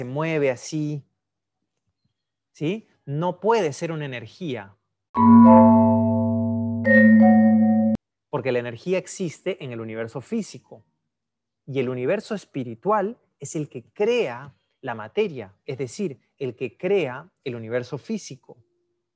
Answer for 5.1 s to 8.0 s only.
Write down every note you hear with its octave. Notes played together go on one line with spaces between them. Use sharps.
G#2 A#3 B5 C#6
C5 E5 A5
A3 C5 C#5 A#6
C#5 F#5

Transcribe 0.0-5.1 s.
mueve así. ¿Sí? No puede ser una energía,